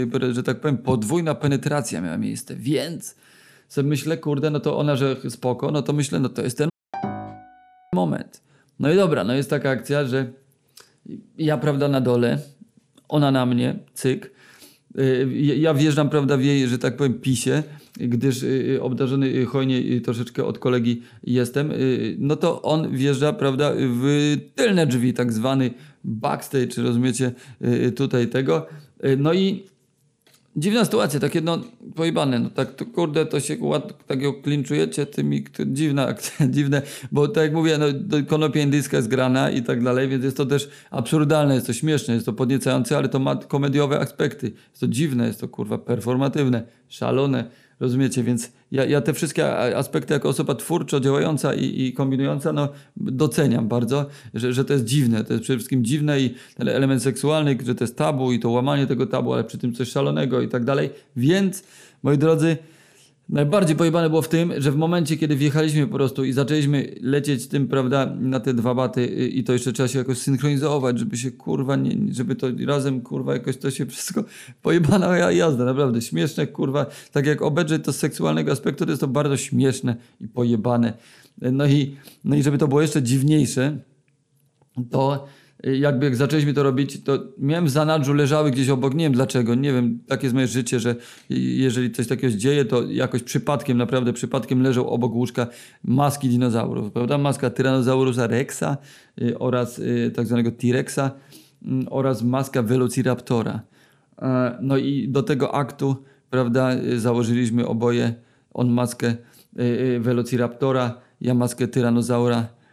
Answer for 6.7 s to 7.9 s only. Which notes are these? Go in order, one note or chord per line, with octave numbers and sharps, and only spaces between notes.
G5
G#1 F#5